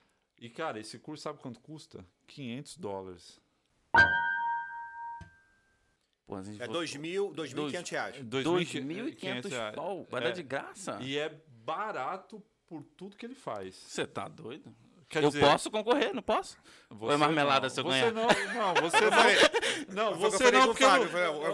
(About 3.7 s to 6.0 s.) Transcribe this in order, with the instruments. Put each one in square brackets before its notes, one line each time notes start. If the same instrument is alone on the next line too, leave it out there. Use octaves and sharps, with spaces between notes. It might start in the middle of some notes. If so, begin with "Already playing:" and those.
[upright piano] A#5 F#6 G6